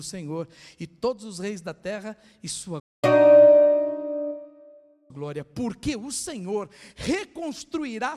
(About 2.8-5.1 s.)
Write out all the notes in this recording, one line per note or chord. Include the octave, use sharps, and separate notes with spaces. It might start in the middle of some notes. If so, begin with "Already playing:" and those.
D4 D#4 F#4